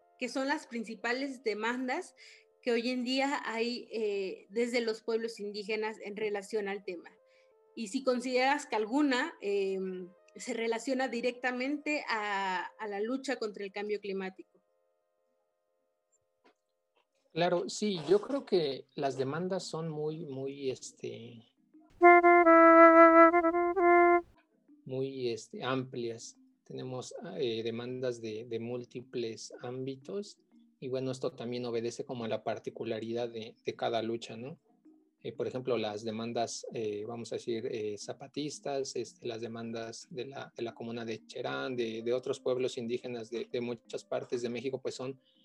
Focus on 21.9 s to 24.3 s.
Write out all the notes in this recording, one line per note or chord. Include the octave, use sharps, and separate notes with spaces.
F4
F4
E4
F4
E4
F4
G4
F4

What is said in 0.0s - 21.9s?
que son las principales demandas que hoy en día hay desde los pueblos indígenas en relación al tema? Y si consideras que alguna se relaciona directamente a la lucha contra el cambio climático. Claro, sí, yo creo que las demandas son muy, muy, este,